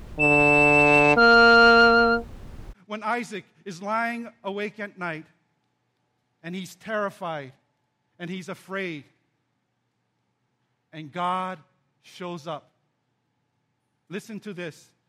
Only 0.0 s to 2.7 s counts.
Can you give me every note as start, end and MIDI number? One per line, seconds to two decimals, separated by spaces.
0.20 1.15 50
0.20 1.12 100
1.17 2.17 58
1.17 2.14 89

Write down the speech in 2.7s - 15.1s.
when Isaac is lying awake at night and he's terrified and he's afraid. And God shows up. Listen to this.